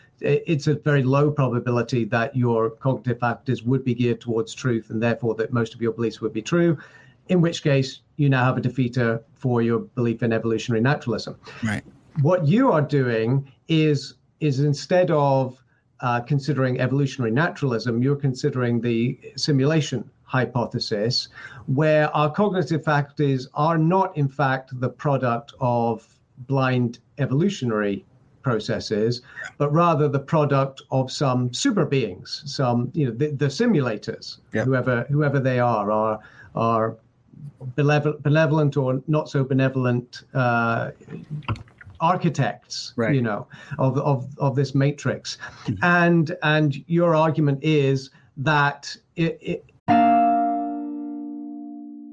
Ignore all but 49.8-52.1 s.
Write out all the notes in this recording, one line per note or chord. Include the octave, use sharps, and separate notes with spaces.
A#3 D4 F5 E6 E7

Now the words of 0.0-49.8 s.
it's a very low probability that your cognitive faculties would be geared towards truth, and therefore that most of your beliefs would be true in which case you now have a defeater for your belief in evolutionary naturalism. Right. What you are doing is is instead of uh, considering evolutionary naturalism, you're considering the simulation hypothesis, where our cognitive faculties are not, in fact, the product of blind evolutionary processes, but rather the product of some super beings, some you know the, the simulators, whoever whoever they are, are are benevolent or not so benevolent uh, architects, right. you know, of, of, of this matrix. Mm-hmm. And, and your argument is that it, it,